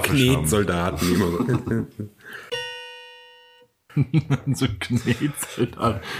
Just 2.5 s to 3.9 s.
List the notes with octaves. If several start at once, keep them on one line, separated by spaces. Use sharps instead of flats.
B4 A#5